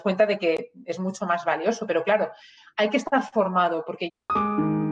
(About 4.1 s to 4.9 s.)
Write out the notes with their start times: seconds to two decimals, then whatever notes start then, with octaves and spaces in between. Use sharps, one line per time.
4.30 D#6
4.35 G#3 D6
4.58 D#3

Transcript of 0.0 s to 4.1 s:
cuenta de que es mucho más valioso. Pero claro, hay que estar formado, porque